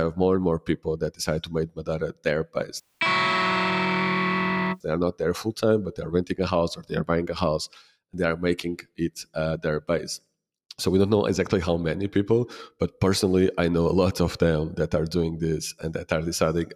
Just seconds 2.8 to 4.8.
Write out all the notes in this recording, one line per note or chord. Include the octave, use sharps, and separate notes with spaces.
F#3 E4